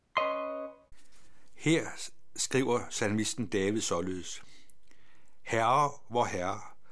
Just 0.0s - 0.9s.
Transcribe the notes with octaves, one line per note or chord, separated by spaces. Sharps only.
C#4 B4 C#5 D#5 C6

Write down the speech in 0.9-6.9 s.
Her skriver salmisten David således. Herre, hvor herre,